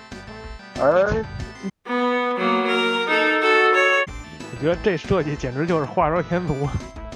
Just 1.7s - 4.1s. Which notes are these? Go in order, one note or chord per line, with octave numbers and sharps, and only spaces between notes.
B3
F#3 A#3
A#4
D#4 A4
F#4 A4
C#5